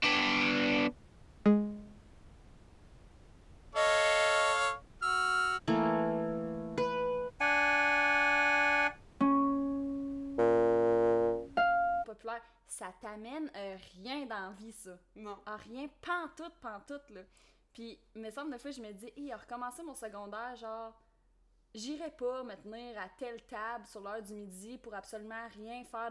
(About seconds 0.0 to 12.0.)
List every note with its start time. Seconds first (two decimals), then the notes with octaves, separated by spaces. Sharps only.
0.03 B3 D4
1.46 G#3
3.75 A4 C#5 D#5 F5
5.02 F#4 E6 F6
5.68 E3 A3 A#3
6.78 B4
7.40 D4 F#5 G#5
9.21 C#4
10.39 A#2
11.57 F5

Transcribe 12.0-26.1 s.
populaire. Ça t'amène euh, rien dans la vie, ça. Non. Ah, rien, pantoute, pantoute, là. Puis, il me semble, des fois, je me dis, hé, recommencer mon secondaire, genre. J'irai pas me tenir à telle table sur l'heure du midi pour absolument rien faire